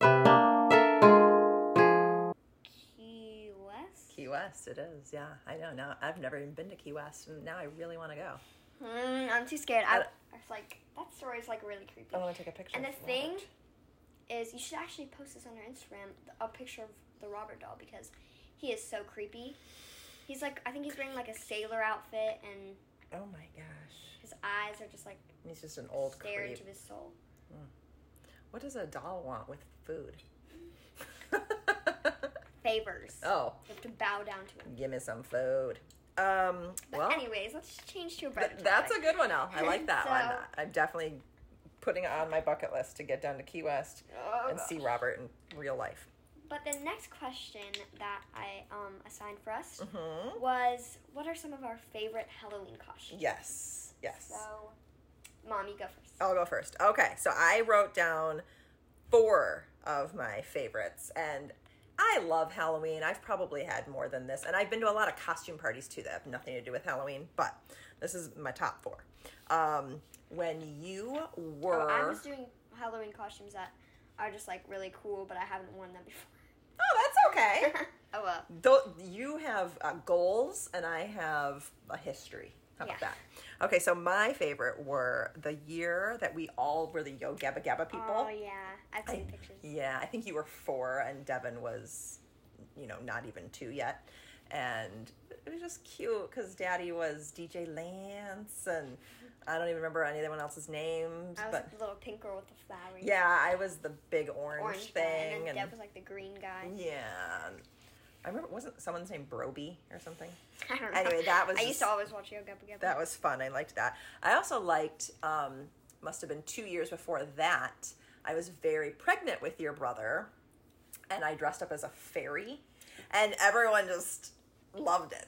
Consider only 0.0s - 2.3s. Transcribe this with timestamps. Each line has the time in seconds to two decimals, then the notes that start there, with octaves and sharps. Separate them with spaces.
0.01 C3 B4 E5
0.25 A#3 D4
0.70 A4 A#4 E5
1.02 G#3 F4 G#4
1.76 F3 G#4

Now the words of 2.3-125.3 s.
Key West. Key West. It is. Yeah, I know. Now I've never even been to Key West, and now I really want to go. Mm, I'm too scared. I, I was like, that story is like really creepy. I want to take a picture. And the thing Robert. is, you should actually post this on your Instagram, a picture of the Robert doll because he is so creepy. He's like, I think he's wearing like a sailor outfit, and Oh my gosh, his eyes are just like he's just an old stare creep. into his soul. What does a doll want with food? Favors. oh, You have to bow down to him. give me some food. Um, But well, anyways, let's change to a th- that's a good one, Al. I like that So- one. I'm definitely putting it on my bucket list to get down to Key West Oh, and see Robert in real life. But the next question that I um, assigned for us hmm was, what are some of our favorite Halloween costumes? Yes, yes. So, mom, you go first. I'll go first. Okay, so I wrote down four of my favorites, and I love Halloween. I've probably had more than this, and I've been to a lot of costume parties too that have nothing to do with Halloween, but this is my top four. Um, when you were. Oh, I was doing Halloween costumes that are just like really cool, but I haven't worn them before. Oh, that's okay. oh well. Though you have uh, goals, and I have a history. How about Yeah. that? Okay, so my favorite were the year that we all were the Yo Gabba Gabba people. Oh yeah, I've seen I- pictures. Yeah, I think you were four and Devin was, you know, not even two yet. And it was just cute because Daddy was DJ Lance, and I don't even remember any of anyone else's names. I was but like the little pink girl with the flower. yeah, I was the big orange, orange guy, and thing. Deb was like the green guy. yeah, I remember wasn't someone's name Brobee or something. I don't know. Anyway, that was I used to always watch Yo Gabba Gabba. That was fun. I liked that. I also liked, um, must have been two years before that, I was very pregnant with your brother, and I dressed up as a fairy, and everyone just loved it.